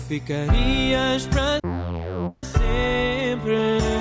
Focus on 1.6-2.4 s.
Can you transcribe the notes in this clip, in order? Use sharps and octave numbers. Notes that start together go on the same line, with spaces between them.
F2
E2
F#2
F2